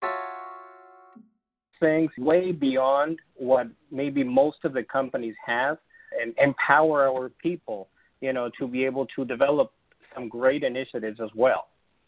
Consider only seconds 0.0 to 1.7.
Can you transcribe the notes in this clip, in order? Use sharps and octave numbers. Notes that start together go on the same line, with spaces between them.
F4 F#4 C#5 E5 A5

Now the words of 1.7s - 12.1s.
things way beyond what maybe most of the companies have and empower our people, you know, to be able to develop some great initiatives as well.